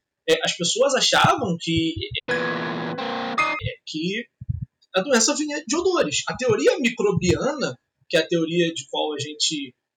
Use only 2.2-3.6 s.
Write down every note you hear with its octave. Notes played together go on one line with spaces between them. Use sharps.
E2 A#2 B4 G#6
A#3 C4
D#4 D5 D#6 C7 D#7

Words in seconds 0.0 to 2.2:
É, as pessoas achavam que,